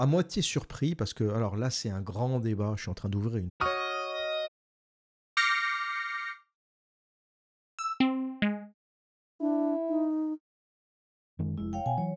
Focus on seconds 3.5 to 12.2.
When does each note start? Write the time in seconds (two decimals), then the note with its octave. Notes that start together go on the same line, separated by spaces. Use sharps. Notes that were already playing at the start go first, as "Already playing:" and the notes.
3.61 F#4 C#5 D#5 C#6 D#6 F6
5.37 D6 F6 G6 A#6 C7 C#7
7.79 E6
8.00 C4
8.42 G#3
9.41 D4 E4
9.89 D#4
11.39 F#2 D#3 G#3
11.58 F1 G#3 E4
11.73 C#5 F5 G5
11.86 B2 F#5 G#5
11.98 E3 F#3 C#5